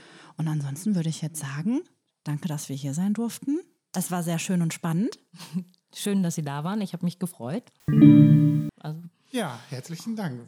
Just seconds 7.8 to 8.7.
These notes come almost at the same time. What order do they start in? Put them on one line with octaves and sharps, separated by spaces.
D3 A3 D#3 D4 B2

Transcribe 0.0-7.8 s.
Und ansonsten würde ich jetzt sagen, danke, dass wir hier sein durften. Es war sehr schön und spannend. Schön, dass Sie da waren. Ich habe mich gefreut.